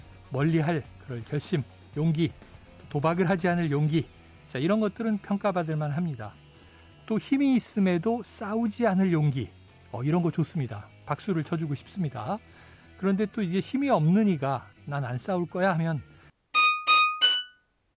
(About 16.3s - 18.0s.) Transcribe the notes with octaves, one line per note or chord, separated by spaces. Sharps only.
D#6
D#6
F#6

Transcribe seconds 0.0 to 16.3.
멀리할 그럴 결심, 용기, 도박을 하지 않을 용기. 자, 이런 것들은 평가받을 만 합니다. 또 힘이 있음에도 싸우지 않을 용기. 어, 이런 거 좋습니다. 박수를 쳐주고 싶습니다. 그런데 또 이제 힘이 없는 이가 난 안 싸울 거야 하면